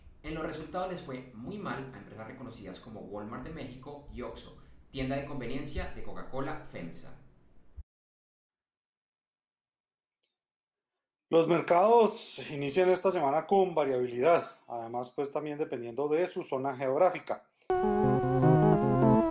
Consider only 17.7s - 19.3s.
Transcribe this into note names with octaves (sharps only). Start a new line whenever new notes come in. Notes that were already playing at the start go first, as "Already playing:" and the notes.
Already playing: F#4
G#3
C3
C3
D#3 F#4
G#3
F4
C3
A3 E4